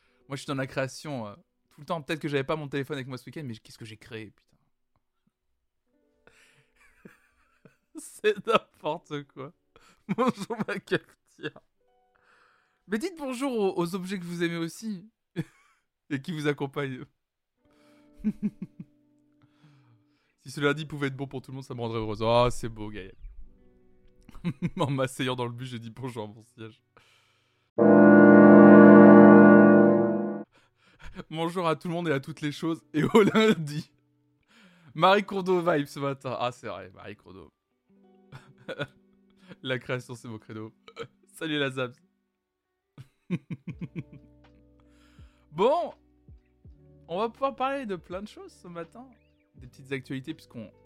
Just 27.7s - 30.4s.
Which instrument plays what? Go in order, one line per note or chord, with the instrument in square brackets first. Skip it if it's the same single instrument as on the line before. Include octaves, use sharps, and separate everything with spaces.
[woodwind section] A#2 D#3 E3 G#3 D4